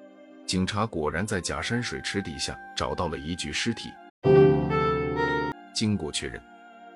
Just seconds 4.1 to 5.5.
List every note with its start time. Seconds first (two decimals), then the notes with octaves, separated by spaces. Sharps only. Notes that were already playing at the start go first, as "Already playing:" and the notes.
4.24 D2 C3 F3 G4
4.70 A4
5.17 A#4